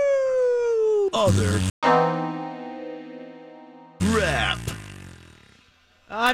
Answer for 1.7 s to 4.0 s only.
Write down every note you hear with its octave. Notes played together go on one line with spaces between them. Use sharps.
E3 B3 C4 D#4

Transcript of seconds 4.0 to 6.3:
crap. I